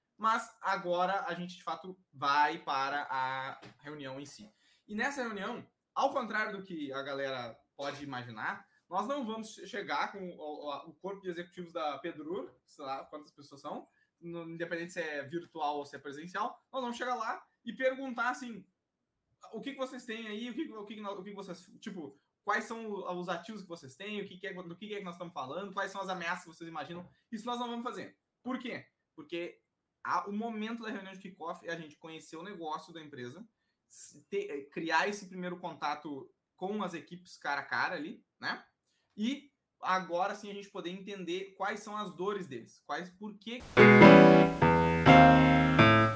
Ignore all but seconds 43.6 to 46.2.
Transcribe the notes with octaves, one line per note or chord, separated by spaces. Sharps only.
B2 G#3
E3 G3 B3 C#4
E2
D#2 C4 F5
A2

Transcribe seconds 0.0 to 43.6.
mas agora a gente de fato vai para a reunião em si. E nessa reunião, ao contrário do que a galera pode imaginar, nós não vamos chegar com o, corpo de executivos da Pedrur, sei lá quantas pessoas são, independente se é virtual ou se é presencial, nós vamos chegar lá e perguntar assim: o que, que vocês têm aí, o que, o que, o que vocês. Tipo, quais são os ativos que vocês têm, o que, que é, do que, é que nós estamos falando, quais são as ameaças que vocês imaginam. Isso nós não vamos fazer. Por quê? Porque a, o momento da reunião de kickoff é a gente conhecer o negócio da empresa, ter, criar esse primeiro contato com as equipes cara a cara ali, né? E agora sim a gente poder entender quais são as dores deles, quais por que,